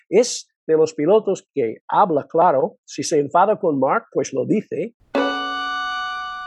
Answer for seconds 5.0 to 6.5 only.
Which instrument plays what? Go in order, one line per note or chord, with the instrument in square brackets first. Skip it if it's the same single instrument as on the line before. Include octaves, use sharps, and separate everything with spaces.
[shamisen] C#4 A4 B4 [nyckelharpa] F#5 D6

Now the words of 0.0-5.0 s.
Es de los pilotos que habla claro, si se enfada con Mark, pues lo dice